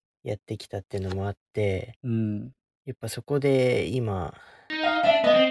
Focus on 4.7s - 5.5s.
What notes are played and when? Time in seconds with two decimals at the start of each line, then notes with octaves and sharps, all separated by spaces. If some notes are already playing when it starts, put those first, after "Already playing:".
Already playing: D#4
4.83 F5
5.03 D4 E5
5.24 B3 D#5
5.34 C4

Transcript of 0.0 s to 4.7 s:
やってきたっていうのもあって、うん。やっぱそこで今、